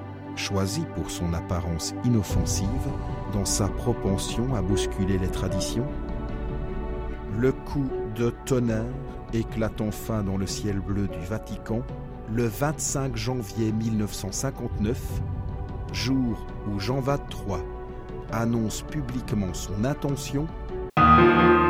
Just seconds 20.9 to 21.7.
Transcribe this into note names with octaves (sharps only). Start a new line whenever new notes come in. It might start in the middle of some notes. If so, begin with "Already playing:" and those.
D#2 D#6
F3
F3